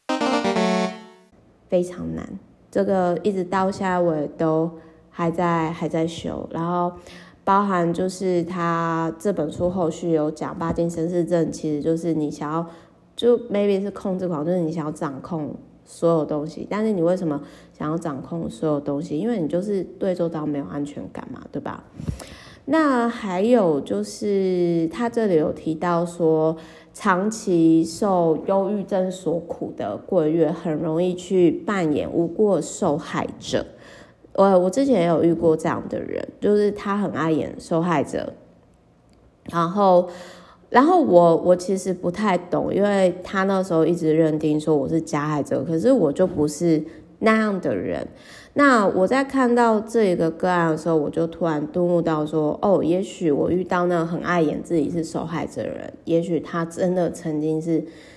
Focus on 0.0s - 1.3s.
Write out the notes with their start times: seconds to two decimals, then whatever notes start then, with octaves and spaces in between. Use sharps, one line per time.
0.09 C4 D#4
0.21 A#3 D4
0.27 C4
0.32 A#3 D4
0.45 G3 A#3
0.56 F#3 A3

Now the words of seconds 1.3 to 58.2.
非常难，这个一直到现在我都还在还在修。然后包含就是他这本书后续有讲巴金森氏症，其实就是你想要 就 maybe 是控制狂，就是你想要掌控所有东西。但是你为什么想要掌控所有东西？因为你就是对周遭没有安全感嘛，对吧？那还有就是，他这里有提到说，长期受忧郁症所苦的贵月，很容易去扮演无辜受害者。我我之前也有遇过这样的人，就是他很爱演受害者。然后，然后我我其实不太懂，因为他那时候一直认定说我是加害者，可是我就不是那样的人。那我在看到这个个案的时候，我就突然顿悟到说，哦，也许我遇到那很爱演自己是受害者的人，也许他真的曾经是